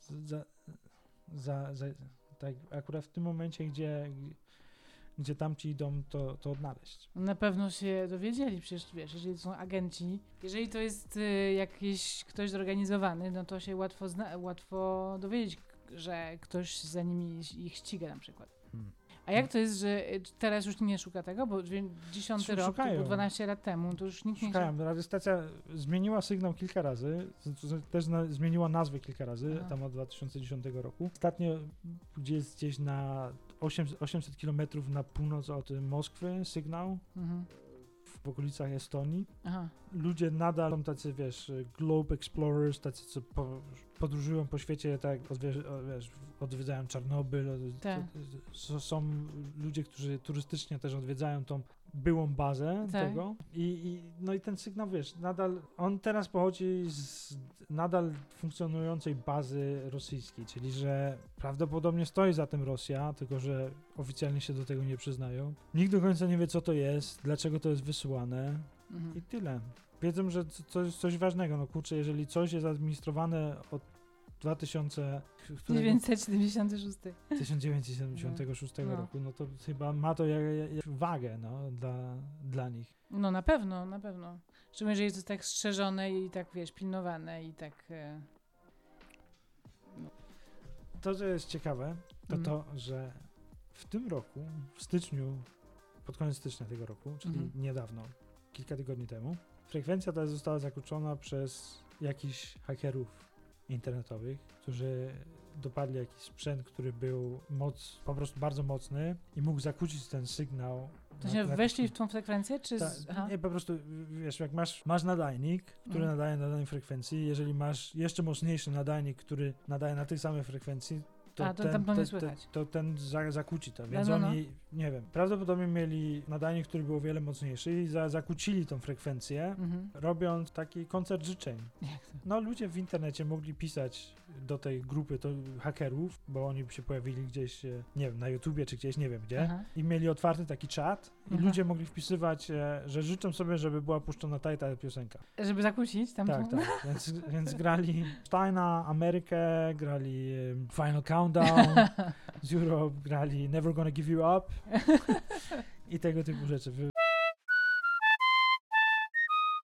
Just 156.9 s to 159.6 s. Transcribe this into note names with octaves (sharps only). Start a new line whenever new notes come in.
E5
F#6
F6
A5
C6
A5
A#6
D#6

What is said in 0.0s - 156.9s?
za, za, za tak akurat w tym momencie, gdzie, gdzie tamci idą, to, to odnaleźć. Na pewno się dowiedzieli, przecież wiesz, jeżeli to są agenci, jeżeli to jest y, jakiś ktoś zorganizowany, no to się łatwo, zna- łatwo dowiedzieć, że ktoś za nimi ich ściga na przykład. A jak to jest, że y, teraz już nie szuka tego? Bo wie- 10 Szu- rok, szukają. było 12 lat temu, to już nikt nie Szukają. Radiostacja zmieniła sygnał kilka razy, też na, zmieniła nazwę kilka razy, Aha. tam od 2010 roku. Ostatnio gdzie jest gdzieś na 800, 800 km na północ od Moskwy sygnał Mhm. W okolicach Estonii. Aha. Ludzie nadal są tacy, wiesz, globe explorers, tacy, co po, podróżują po świecie, tak, wiesz, odwiedzają Czarnobyl. Tak. Są ludzie, którzy turystycznie też odwiedzają tą byłą bazę Tak. tego. I, I, no i ten sygnał, wiesz, nadal, on teraz pochodzi z nadal funkcjonującej bazy rosyjskiej, czyli że prawdopodobnie stoi za tym Rosja, tylko że oficjalnie się do tego nie przyznają. Nikt do końca nie wie, co to jest, dlaczego to jest wysyłane. Mhm. I tyle. Wiedzą, że c- to jest coś ważnego. No kurczę, jeżeli coś jest administrowane od 2000, którego, 976. 1976 No. roku, no to chyba ma to jak, jak wagę no, dla, dla nich. No na pewno, na pewno. Szczególnie, że jest to tak strzeżone i tak, wiesz, pilnowane i tak... E... To, co jest ciekawe, to Mhm. to, że w tym roku, w styczniu, pod koniec stycznia tego roku, czyli Mhm. niedawno, kilka tygodni temu, frekwencja ta została zakluczona przez jakichś hakerów internetowych, którzy dopadli jakiś sprzęt, który był moc, po prostu bardzo mocny i mógł zakłócić ten sygnał. To na- się na- weszli w tą frekwencję, czy... Ta, Z... Nie, po prostu, wiesz, jak masz, masz nadajnik, który Mhm. nadaje na danej frekwencji, jeżeli masz jeszcze mocniejszy nadajnik, który nadaje na tej samej frekwencji, to, A, to ten, to słychać. to ten za, zakłóci to. Więc no, no. oni, nie wiem, prawdopodobnie mieli nadajnik, który był o wiele mocniejszy i za, zakłócili tą frekwencję, Mhm. robiąc taki koncert życzeń. No, ludzie w internecie mogli pisać do tej grupy to hakerów, bo oni się pojawili gdzieś, e, nie wiem, na YouTubie czy gdzieś, nie wiem gdzie, Aha. i mieli otwarty taki czat i Aha. ludzie mogli wpisywać, e, że życzą sobie, żeby była puszczona ta i ta piosenka. Żeby zakłócić tam Tak, tak. Więc, więc grali Steina, Amerykę, grali Final Countdown z Europe, grali Never Gonna Give You Up i tego typu rzeczy